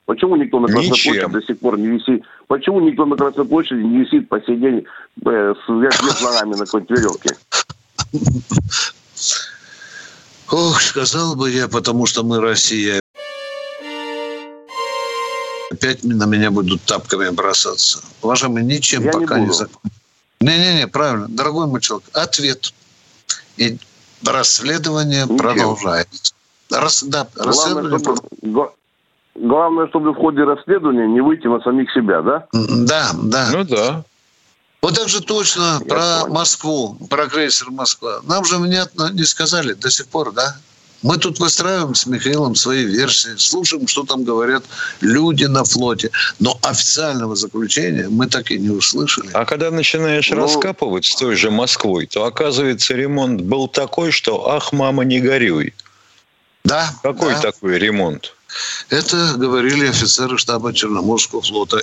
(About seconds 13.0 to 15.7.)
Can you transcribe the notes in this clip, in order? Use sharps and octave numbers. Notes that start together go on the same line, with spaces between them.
C#5 D5
D4 A#4 D5 A#5
A#4 C5 C#5 A#5 C6